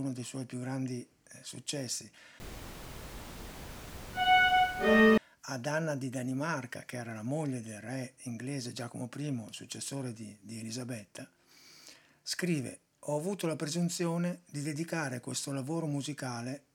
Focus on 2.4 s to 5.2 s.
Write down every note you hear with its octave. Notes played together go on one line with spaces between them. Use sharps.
F#5
G3 A3 D#5